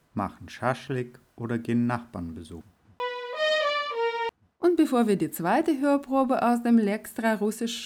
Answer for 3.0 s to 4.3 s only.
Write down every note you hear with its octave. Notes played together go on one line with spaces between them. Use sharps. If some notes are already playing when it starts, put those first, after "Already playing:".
Already playing: B4
D#5
D5
A#4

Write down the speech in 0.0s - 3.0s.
machen Schaschlik oder gehen Nachbarn besuchen.